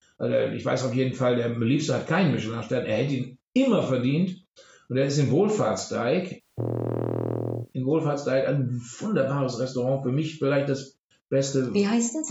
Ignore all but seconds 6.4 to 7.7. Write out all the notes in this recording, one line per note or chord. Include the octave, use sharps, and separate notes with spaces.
E1 A#2